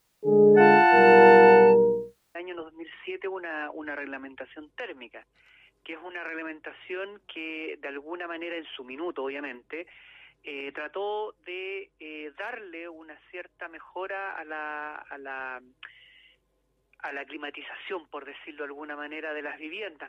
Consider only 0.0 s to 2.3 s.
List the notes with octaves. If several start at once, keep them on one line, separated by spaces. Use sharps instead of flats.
D3 G#3 G#4
F4 F#5 A5
B1 G3 A#4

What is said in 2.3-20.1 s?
año 2007 una, una reglamentación térmica que es una reglamentación que de alguna manera en su minuto, obviamente, eh, trató de eh, darle una cierta mejora a la, a la a la climatización, por decirlo de alguna manera, de las viviendas,